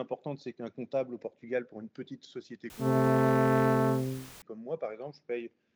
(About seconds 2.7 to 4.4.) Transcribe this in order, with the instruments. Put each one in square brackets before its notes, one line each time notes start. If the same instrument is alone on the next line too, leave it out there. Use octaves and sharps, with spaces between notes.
[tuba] C3 [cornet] A3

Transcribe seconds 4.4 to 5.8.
comme moi, par exemple, je paye